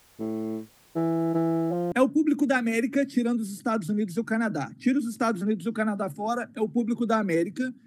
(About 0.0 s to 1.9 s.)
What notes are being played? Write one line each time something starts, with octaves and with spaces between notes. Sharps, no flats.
A2
E3
E3
F3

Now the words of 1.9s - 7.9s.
É o público da América, tirando os Estados Unidos e o Canadá. Tira os Estados Unidos e o Canadá fora, é o público da América,